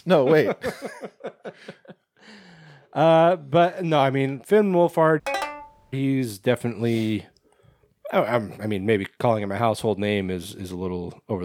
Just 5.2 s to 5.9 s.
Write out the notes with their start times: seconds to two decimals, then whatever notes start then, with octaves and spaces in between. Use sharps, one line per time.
5.26 C#4
5.34 G4
5.42 D4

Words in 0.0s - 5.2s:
No, wait, Uh, but no, I mean Finn Wolfhard.